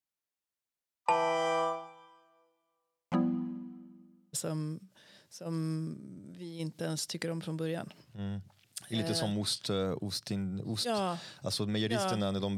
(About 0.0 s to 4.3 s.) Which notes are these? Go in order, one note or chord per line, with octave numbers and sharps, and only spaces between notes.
E3 G5 A5 B5 D6
F3 G3 B3 E4